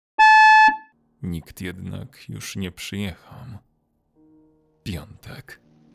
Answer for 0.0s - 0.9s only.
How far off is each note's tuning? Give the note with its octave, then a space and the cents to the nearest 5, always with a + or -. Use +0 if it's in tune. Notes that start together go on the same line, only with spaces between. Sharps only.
A5 -25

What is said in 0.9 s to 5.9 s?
Nikt jednak już nie przyjechał. Piątek.